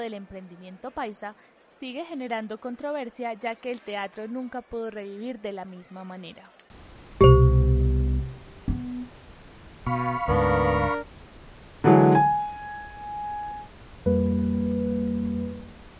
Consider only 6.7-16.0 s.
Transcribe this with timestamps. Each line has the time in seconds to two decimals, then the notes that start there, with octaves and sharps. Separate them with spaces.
7.21 C2 B2 G4 C5
8.68 B3
9.86 B2 F5 B5 C#6
10.28 D2 G#2 B3 D4 A#4
11.84 D3 E3 F#3 G#3
12.15 G#5
14.06 F2 G3 A#3 B4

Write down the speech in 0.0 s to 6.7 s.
del emprendimiento paisa, sigue generando controversia ya que el teatro nunca pudo revivir de la misma manera.